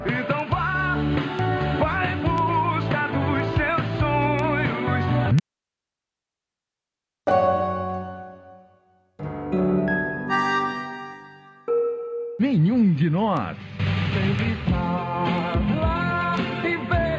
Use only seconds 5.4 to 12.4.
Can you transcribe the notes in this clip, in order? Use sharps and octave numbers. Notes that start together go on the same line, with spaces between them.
F#2 F#3 C#5 D5 F#5
G1 D2
C2 F#3 G3 F#4 E5
B3 A5 G#6
G4 A#5
A#4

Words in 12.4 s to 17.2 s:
Nenhum de nós. Sempre estar lá e